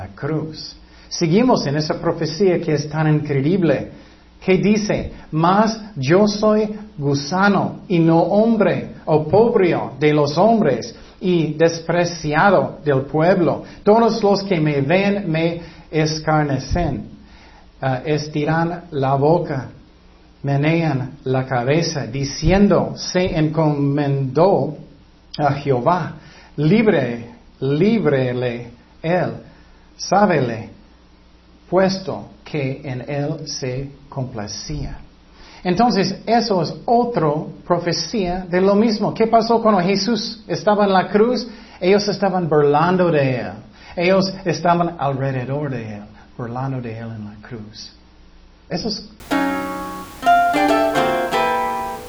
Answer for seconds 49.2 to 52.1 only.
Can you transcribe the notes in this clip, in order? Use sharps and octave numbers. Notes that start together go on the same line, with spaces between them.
F#3 C#4 D#4
C4 F5
D4 G#4 D5 G5
G4 A4 E5
A#3 C4 F4 F#4 C5
A#3 E4 G4 A4 B4